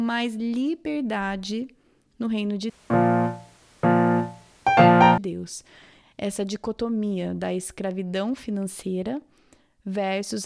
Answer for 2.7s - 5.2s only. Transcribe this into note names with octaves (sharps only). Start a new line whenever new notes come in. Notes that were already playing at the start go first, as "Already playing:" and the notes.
A#2 F3
A#2 F3
G5
A#2 F3 F5 A5
G5 A#5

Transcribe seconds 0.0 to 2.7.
mais liberdade no reino de